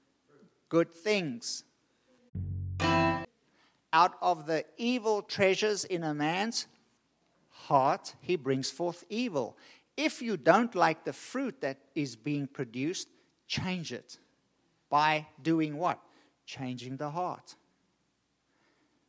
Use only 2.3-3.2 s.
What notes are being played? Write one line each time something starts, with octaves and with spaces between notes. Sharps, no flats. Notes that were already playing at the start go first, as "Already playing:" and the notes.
F#1
E2 C4 E4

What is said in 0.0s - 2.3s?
good things.